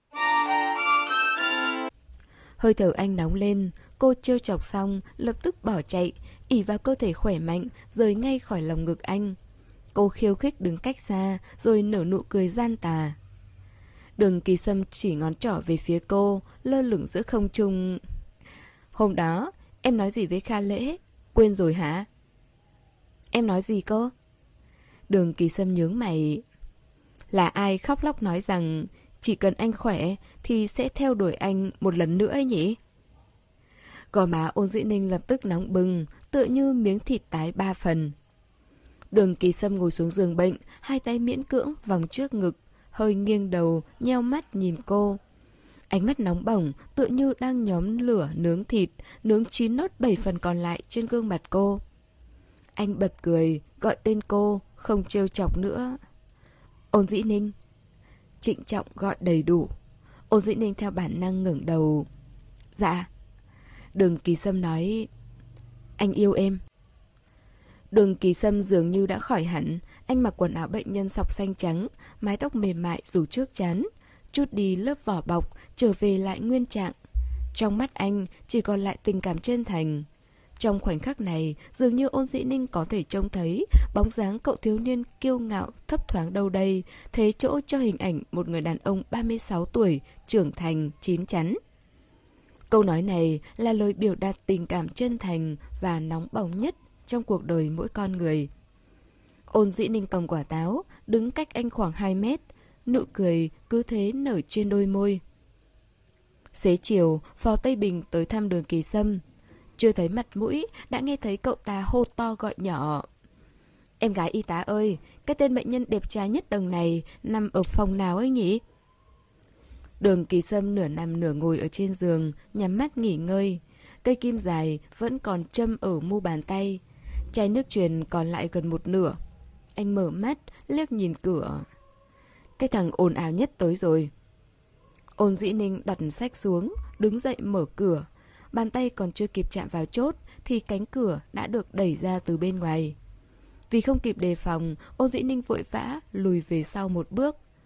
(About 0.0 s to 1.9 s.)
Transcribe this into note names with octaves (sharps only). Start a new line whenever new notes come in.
D4 F4 A4 A#5 D6
G5 A#5
D6 F6
E6 G6
C4 E4 A4 F6 A6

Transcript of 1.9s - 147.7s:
Hơi thở anh nóng lên, cô trêu chọc xong, lập tức bỏ chạy, ỉ vào cơ thể khỏe mạnh, rời ngay khỏi lòng ngực anh. Cô khiêu khích đứng cách xa, rồi nở nụ cười gian tà. Đường kỳ sâm chỉ ngón trỏ về phía cô, lơ lửng giữa không trung. Hôm đó, em nói gì với Kha Lễ? Quên rồi hả? Em nói gì cơ? Đường kỳ sâm nhướng mày. Là ai khóc lóc nói rằng chỉ cần anh khỏe thì sẽ theo đuổi anh một lần nữa ấy nhỉ? Gò má ôn dĩ ninh lập tức nóng bừng, tựa như miếng thịt tái ba phần. Đường kỳ sâm ngồi xuống giường bệnh, hai tay miễn cưỡng vòng trước ngực, hơi nghiêng đầu, nheo mắt nhìn cô. Ánh mắt nóng bỏng, tựa như đang nhóm lửa nướng thịt, nướng chín nốt bảy phần còn lại trên gương mặt cô. Anh bật cười, gọi tên cô, không trêu chọc nữa. Ôn dĩ ninh. Trịnh trọng gọi đầy đủ. Ôn dĩ ninh theo bản năng ngẩng đầu. Dạ. Đường kỳ sâm nói Anh yêu em Đường kỳ sâm dường như đã khỏi hẳn anh mặc quần áo bệnh nhân sọc xanh trắng Mái tóc mềm mại rủ trước chán Chút đi lớp vỏ bọc Trở về lại nguyên trạng Trong mắt anh chỉ còn lại tình cảm chân thành Trong khoảnh khắc này, dường như ôn dĩ ninh có thể trông thấy bóng dáng cậu thiếu niên kiêu ngạo thấp thoáng đâu đây, thế chỗ cho hình ảnh một người đàn ông 36 tuổi, trưởng thành, chín chắn. Câu nói này là lời biểu đạt tình cảm chân thành và nóng bỏng nhất trong cuộc đời mỗi con người. Ôn dĩ ninh cầm quả táo, đứng cách anh khoảng 2 mét, nụ cười cứ thế nở trên đôi môi. Xế chiều, Phó Tây Bình tới thăm đường kỳ sâm. Chưa thấy mặt mũi, đã nghe thấy cậu ta hô to gọi nhỏ. Em gái y tá ơi, cái tên bệnh nhân đẹp trai nhất tầng này nằm ở phòng nào ấy nhỉ? Đường kỳ sâm nửa nằm nửa ngồi ở trên giường, nhắm mắt nghỉ ngơi. Cây kim dài vẫn còn châm ở mu bàn tay. Chai nước truyền còn lại gần một nửa. Anh mở mắt, liếc nhìn cửa. Cái thằng ồn ào nhất tới rồi. Ôn dĩ ninh đặt sách xuống, đứng dậy mở cửa. Bàn tay còn chưa kịp chạm vào chốt thì cánh cửa đã được đẩy ra từ bên ngoài. Vì không kịp đề phòng, ôn dĩ ninh vội vã lùi về sau một bước.